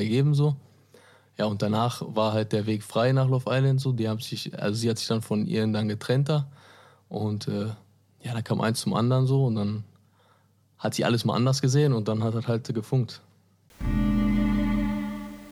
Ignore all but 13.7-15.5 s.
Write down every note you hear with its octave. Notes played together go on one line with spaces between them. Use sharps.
F1 A#2 G#3 D4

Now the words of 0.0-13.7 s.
ergeben so. Ja, und danach war halt der Weg frei nach Love Island so. Die haben sich, also sie hat sich dann von ihr dann getrennt da. Und äh, ja, dann kam eins zum anderen so und dann hat sie alles mal anders gesehen und dann hat das halt gefunkt.